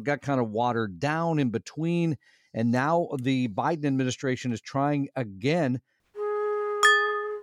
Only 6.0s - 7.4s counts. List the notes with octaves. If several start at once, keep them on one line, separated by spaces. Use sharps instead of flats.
G#4
D#6 A6